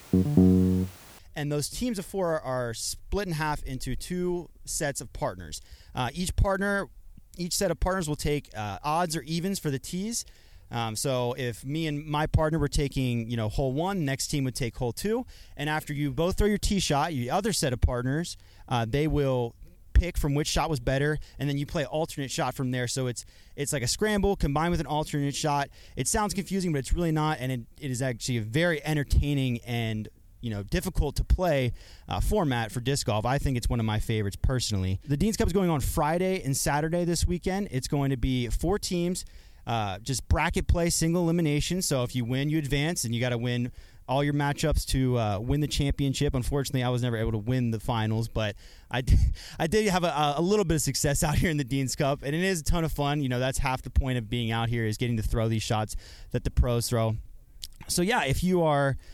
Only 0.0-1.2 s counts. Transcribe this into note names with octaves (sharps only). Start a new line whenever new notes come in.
F#2
D3
F#2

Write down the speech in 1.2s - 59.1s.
and those teams of four are split in half into two sets of partners. Uh, each partner, each set of partners will take uh, odds or evens for the tees. Um, so if me and my partner were taking, you know, hole one, next team would take hole two, and after you both throw your tee shot, your other set of partners, uh, they will pick from which shot was better, and then you play alternate shot from there. So it's it's like a scramble combined with an alternate shot. It sounds confusing, but it's really not, and it, it is actually a very entertaining and you know difficult to play uh, format for disc golf. I think it's one of my favorites personally. The Dean's Cup is going on Friday and Saturday this weekend. It's going to be four teams. Uh, just bracket play, single elimination. So if you win, you advance, and you got to win all your matchups to uh, win the championship. Unfortunately, I was never able to win the finals, but I did, I did have a, a little bit of success out here in the Dean's Cup, and it is a ton of fun. You know, that's half the point of being out here is getting to throw these shots that the pros throw. So yeah, if you are